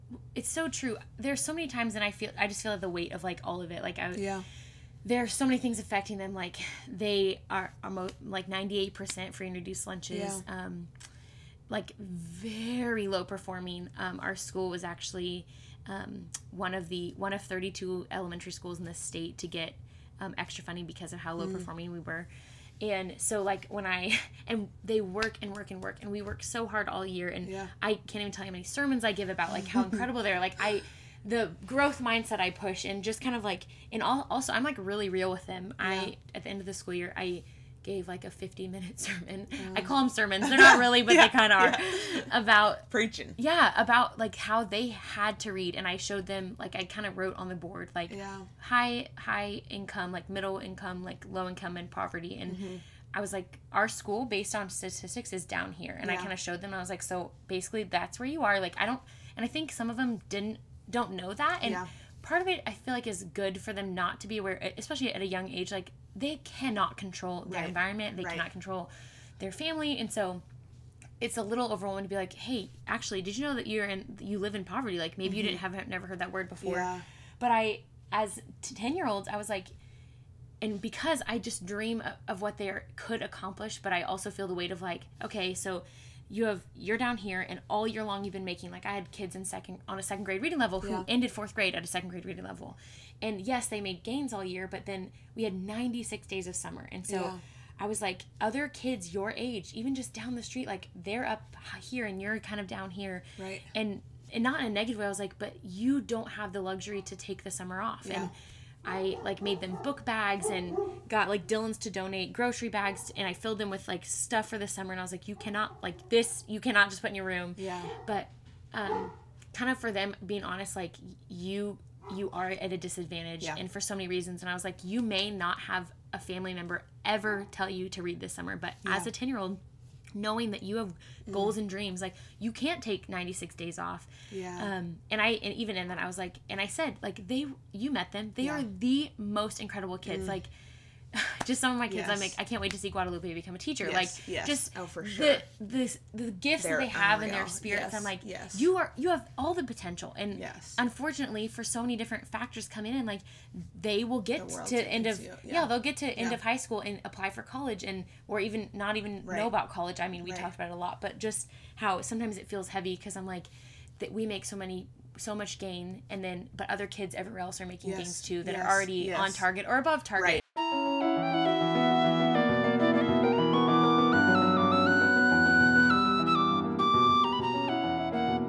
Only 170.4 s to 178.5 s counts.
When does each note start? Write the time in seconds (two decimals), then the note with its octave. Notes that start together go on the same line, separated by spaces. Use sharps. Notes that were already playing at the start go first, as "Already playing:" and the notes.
170.56 E4 A#5
170.72 C#4
170.86 C#4
171.01 E4 F#5
171.16 E3
171.23 G5
171.31 E4 F#5
171.45 F#4 E5
171.60 E3
171.75 B3
171.90 F#4
172.04 E3
172.20 B3
172.35 A#3 D5
172.49 B2
172.64 A#3
172.79 E4 D5
172.94 A#3 D5
173.01 E5
173.08 B2
173.23 A#4 G5
173.33 A#5
173.38 E3 B5
173.53 B3 C#6
173.68 E3 D6
173.83 A#4
173.98 B3
174.13 G2 F#6
174.27 F#3
174.35 E6
174.42 F#3
174.57 G2 D6
174.72 C#4 E6
174.86 F#3 F#6
175.01 B3
175.16 B3
175.31 E2
175.46 B3
175.60 B2
175.76 B3
175.90 G3 E6
176.04 G3
176.19 E3
176.26 E6
176.35 G3 D6
176.50 G2
176.64 A#3
176.79 G4 D6
176.94 B2
177.09 B2
177.24 G4 A#5
177.33 B5
177.39 B2 A#5
177.54 C#4
177.68 E4 F#5
177.83 E2
177.97 E4
178.12 A#3 F#5
178.28 B2